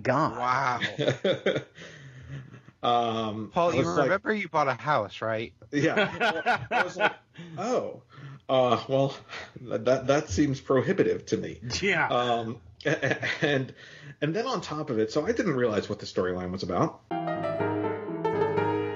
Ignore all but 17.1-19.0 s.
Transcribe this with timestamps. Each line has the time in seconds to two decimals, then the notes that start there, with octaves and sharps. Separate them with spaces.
17.11 E3 F5 G5
17.27 D#5 F5
17.35 G#1
17.43 D5 E5
17.59 G#2 G#4 A#4
17.84 G#3 A4
18.08 E3
18.25 A4
18.33 G#1 G#4
18.41 A4
18.57 G#2 G#4 A#4